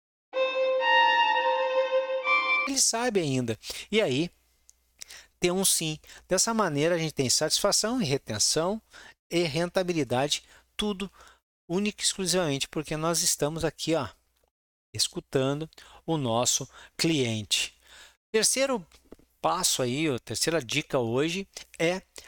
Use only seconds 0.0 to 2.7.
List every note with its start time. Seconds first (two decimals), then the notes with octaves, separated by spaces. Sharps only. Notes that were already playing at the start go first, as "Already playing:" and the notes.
0.34 C5
0.80 A5 A#5
1.36 C5
2.24 C6 D6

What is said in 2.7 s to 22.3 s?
ele sabe ainda. E aí, ter um sim. Dessa maneira, a gente tem satisfação e retenção e rentabilidade, tudo único e exclusivamente porque nós estamos aqui, ó, escutando o nosso cliente. Terceiro passo aí, a terceira dica hoje é